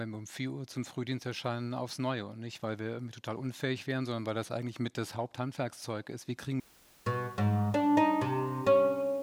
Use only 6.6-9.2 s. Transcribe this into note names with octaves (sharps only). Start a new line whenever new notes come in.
B2
G#2
D4
D#4
C3
C#4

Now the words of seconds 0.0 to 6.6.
wenn wir um 4 Uhr zum Frühdienst erscheinen, aufs Neue. Und nicht, weil wir total unfähig wären, sondern weil das eigentlich mit das Haupthandwerkszeug ist. Wie kriegen